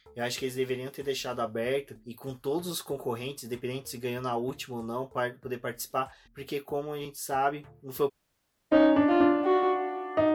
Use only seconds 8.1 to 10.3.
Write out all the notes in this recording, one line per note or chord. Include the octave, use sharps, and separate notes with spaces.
C#4 D#4
D4
F4
D4
F#4
D#4